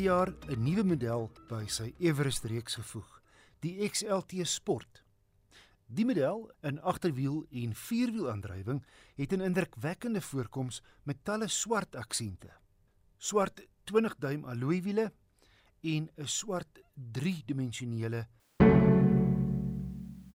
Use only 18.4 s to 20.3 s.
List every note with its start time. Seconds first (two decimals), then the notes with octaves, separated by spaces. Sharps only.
18.60 C2 C#3 F#3 A3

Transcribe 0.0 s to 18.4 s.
jaar 'n nuwe model by sy Everest reeks gevoeg, die XLT Sport. Die model in agterwiel en vierwielaandrywing het 'n indrukwekkende voorkoms met talle swart aksente. Swart 20 duim alloywiele en 'n swart 3-dimensionele